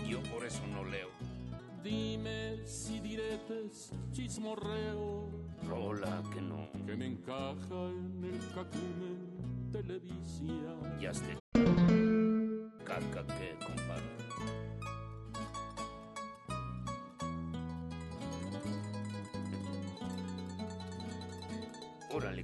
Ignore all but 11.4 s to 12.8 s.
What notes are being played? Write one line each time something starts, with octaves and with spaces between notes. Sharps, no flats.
A#3
F3
F3
A3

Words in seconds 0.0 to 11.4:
Yo por eso no leo. Dime si diretes chismorreo. Rola que no. Que me encaja en el cacumen televisia. ¿Y hazte